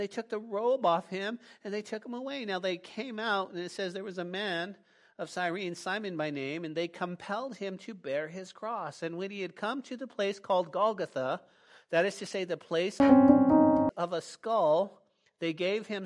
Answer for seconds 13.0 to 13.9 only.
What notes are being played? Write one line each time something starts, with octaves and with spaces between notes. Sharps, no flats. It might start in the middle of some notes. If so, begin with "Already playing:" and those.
Already playing: C#4
C4
C#4
D#4